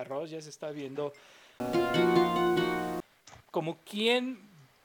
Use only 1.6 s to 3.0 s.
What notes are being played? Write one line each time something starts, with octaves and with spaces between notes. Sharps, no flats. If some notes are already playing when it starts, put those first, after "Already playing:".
Already playing: B2 A#3 C#4
F4 F5
F3 A#3 D#4 F#4 F#5
F4 F5
F#5
F3 A#3 D#4 F#4 F#5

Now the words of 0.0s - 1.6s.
arroz, ya se está viendo